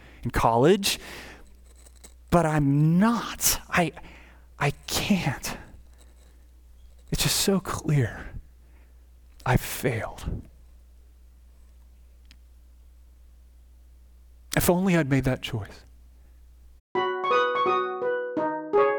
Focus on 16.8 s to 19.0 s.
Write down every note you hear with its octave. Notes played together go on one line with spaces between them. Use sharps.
F#4 B5
C#6
B4 D#6
C#6
F#4 D#6
B4
D#4
G#4 C#5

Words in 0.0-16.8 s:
in college, but I'm not. I, I can't. It's just so clear. I've failed. If only I'd made that choice.